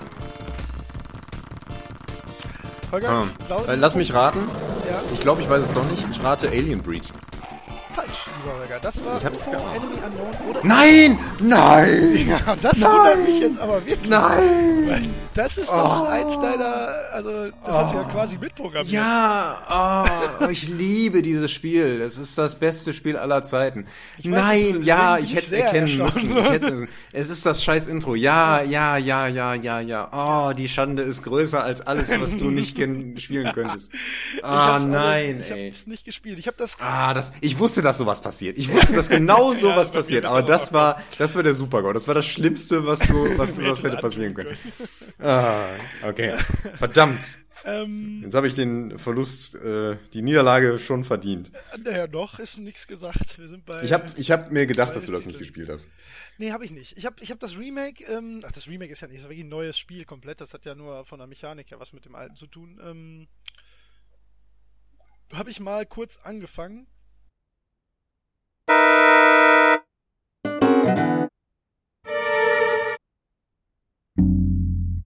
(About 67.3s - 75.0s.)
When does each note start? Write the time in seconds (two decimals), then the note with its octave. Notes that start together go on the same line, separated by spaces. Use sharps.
68.69 D#4 A#4 B4 E5
70.45 D4
70.61 C4 C#4 F#4 G#4 A#4
70.83 B2 E3 F#3
70.96 D3 E3 B3
72.07 A4 A#4 D5
74.18 F1 F#3 C4 D4